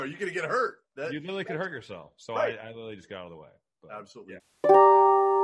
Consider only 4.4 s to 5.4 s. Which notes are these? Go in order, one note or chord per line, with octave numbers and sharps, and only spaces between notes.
D5
G4
A#5